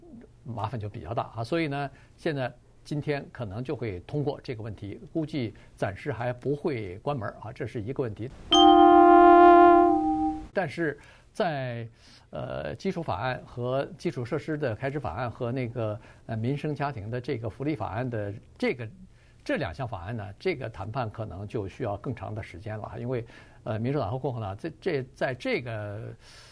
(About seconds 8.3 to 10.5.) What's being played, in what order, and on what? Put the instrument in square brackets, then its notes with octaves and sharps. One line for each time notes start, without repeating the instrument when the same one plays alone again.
[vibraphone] D#4 G5 [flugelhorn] F4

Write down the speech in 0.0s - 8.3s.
麻烦就比较大啊，所以呢，现在今天可能就会通过这个问题，估计暂时还不会关门啊，这是一个问题。